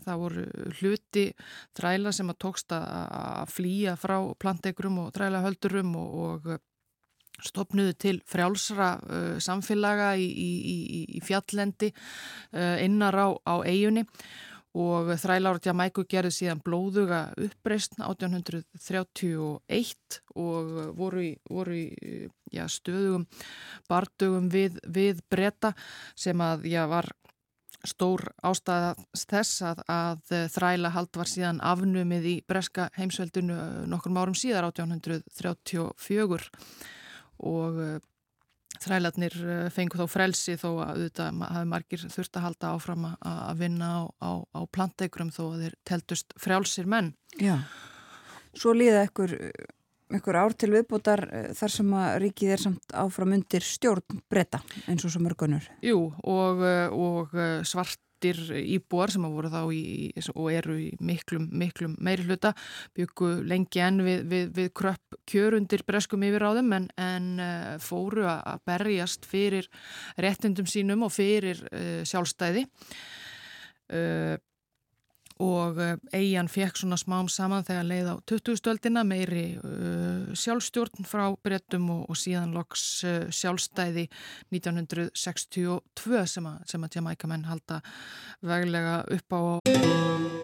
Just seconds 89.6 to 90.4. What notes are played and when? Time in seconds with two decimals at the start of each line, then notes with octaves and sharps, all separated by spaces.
89.66 C4
89.74 C3
89.83 E3